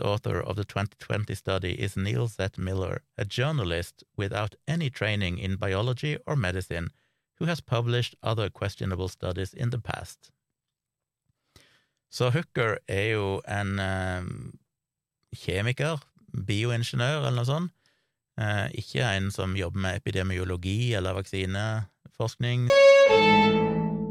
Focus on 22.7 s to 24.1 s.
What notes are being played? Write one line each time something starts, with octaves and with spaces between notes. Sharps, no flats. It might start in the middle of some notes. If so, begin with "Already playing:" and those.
Already playing: C#5
A1 G#2 E3 A4